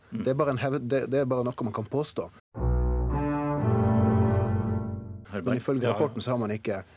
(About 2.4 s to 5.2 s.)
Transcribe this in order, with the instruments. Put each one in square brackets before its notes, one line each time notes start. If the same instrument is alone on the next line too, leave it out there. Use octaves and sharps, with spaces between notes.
[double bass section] B1
D3
F#1 G2 A#2 G3 A3